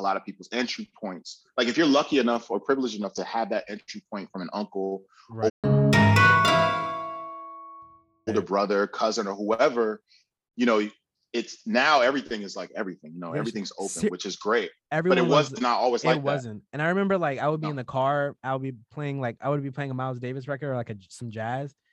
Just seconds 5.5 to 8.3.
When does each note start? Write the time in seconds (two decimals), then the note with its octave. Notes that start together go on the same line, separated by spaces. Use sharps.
5.64 C#3 G#3
5.93 G#2 E3 A#4
6.16 B4 C#6
6.45 E4 F5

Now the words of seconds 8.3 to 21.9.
older brother cousin or whoever you know it's now everything is like everything you know There's everything's open ser- which is great Everyone but it was was not always it like that wasn't. And I remember like I would be No. in the car, I would be playing like I would be playing a Miles Davis record or like a, some jazz.